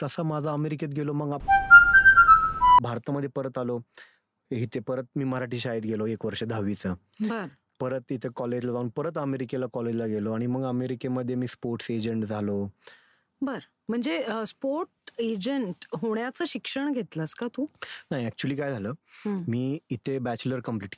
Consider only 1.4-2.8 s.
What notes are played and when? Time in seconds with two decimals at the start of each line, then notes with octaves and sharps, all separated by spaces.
1.48 G5
1.71 F6
1.93 G6
2.05 G6
2.16 F6
2.27 E6
2.61 B5